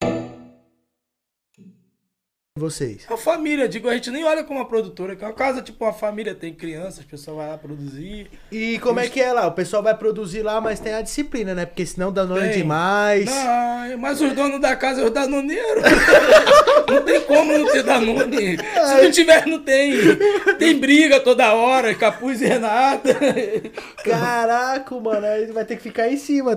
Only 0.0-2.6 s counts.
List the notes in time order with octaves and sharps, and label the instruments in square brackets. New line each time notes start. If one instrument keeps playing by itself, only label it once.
[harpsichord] E2 E3 B3 D5 E5